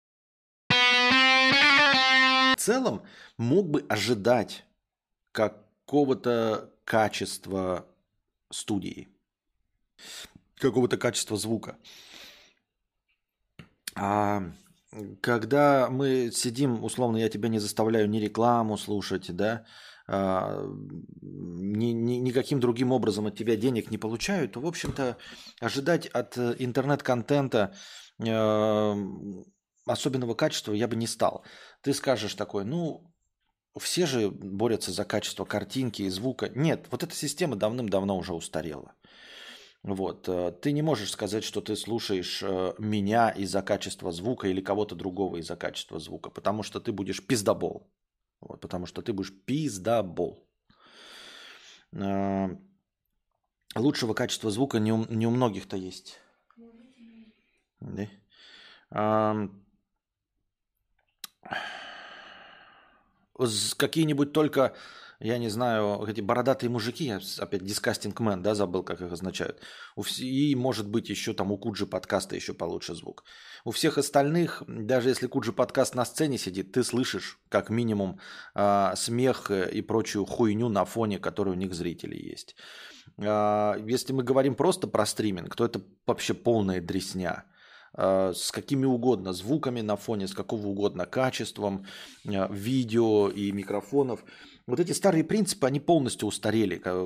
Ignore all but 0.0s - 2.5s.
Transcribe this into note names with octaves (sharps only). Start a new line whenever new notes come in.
B3
C4
C#4
D4
C#4
D4
C#4
C4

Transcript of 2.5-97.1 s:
целом мог бы ожидать какого-то качества студии, какого-то качества звука. А когда мы сидим, условно, я тебя не заставляю ни рекламу слушать, да, а, ни, ни, никаким другим образом от тебя денег не получаю, то, в общем-то, ожидать от э, интернет-контента э, особенного качества я бы не стал. Ты скажешь такой, ну, все же борются за качество картинки и звука. Нет, вот эта система давным-давно уже устарела. Вот. Э, ты не можешь сказать, что ты слушаешь э, меня из-за качества звука или кого-то другого из-за качества звука, потому что ты будешь пиздобол. Вот, потому что ты будешь пиздобол. Э, лучшего качества звука не у, не у многих-то есть. Да? Какие-нибудь только, я не знаю, эти бородатые мужики, опять дискастинг мен, да, забыл, как их означают. И, может быть, еще там у Куджи подкаста еще получше звук. У всех остальных, даже если Куджи подкаст на сцене сидит, ты слышишь как минимум э, смех и прочую хуйню на фоне, который у них зрителей есть. Э, если мы говорим просто про стриминг, то это вообще полная дресня. Э, с какими угодно звуками на фоне, с какого угодно качеством, э, видео и микрофонов. Вот эти старые принципы, они полностью устарели,